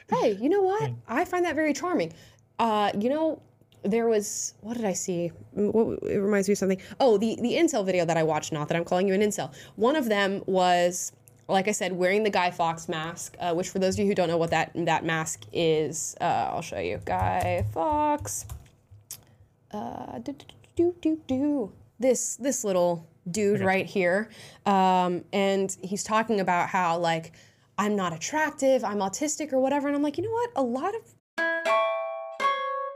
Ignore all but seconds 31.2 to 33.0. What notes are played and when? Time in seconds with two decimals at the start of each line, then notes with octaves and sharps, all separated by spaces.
31.38 E4
31.65 E5 G5 A5 C#6
32.40 C5 C#5 C#6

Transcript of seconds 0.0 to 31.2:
Hey, you know what? I find that very charming. Uh, you know, there was what did I see? What, it reminds me of something. Oh, the the incel video that I watched. Not that I'm calling you an incel. One of them was, like I said, wearing the Guy Fawkes mask. Uh, which, for those of you who don't know what that that mask is, uh, I'll show you. Guy Fawkes. Uh, do, do, do, do, do. This this little dude right here, um, and he's talking about how like I'm not attractive, I'm autistic or whatever, and I'm like, you know what? A lot of